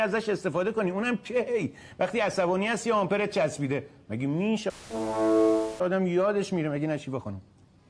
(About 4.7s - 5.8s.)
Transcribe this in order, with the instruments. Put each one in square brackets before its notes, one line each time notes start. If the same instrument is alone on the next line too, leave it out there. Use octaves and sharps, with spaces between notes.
[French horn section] A2 A3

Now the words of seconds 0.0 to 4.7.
ازش استفاده کنی؟ اونم کی وقتی عصبانی هست یا آمپرت چسبیده. مگه میشه